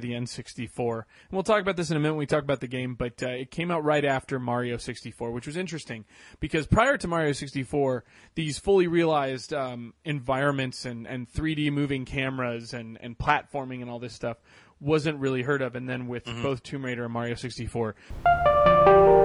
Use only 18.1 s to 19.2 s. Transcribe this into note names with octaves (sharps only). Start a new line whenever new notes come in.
D2 F5
D5
D3 F3 D5
G4
A#4